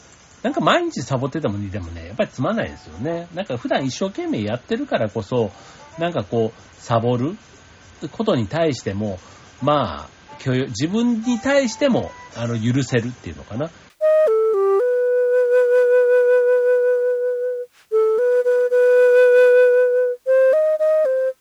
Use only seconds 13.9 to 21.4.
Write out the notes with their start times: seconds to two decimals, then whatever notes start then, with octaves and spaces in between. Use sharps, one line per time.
14.01 D#5
14.27 A4
14.54 G4
14.80 B4
17.92 A4
18.19 B4
18.45 B4
18.71 B4
20.27 C5
20.53 D#5
20.79 D#5
21.05 C5